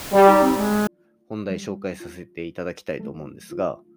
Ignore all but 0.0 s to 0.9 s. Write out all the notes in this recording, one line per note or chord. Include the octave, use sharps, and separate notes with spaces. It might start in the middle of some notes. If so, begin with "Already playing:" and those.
G3 G4
D#4
C4
G#3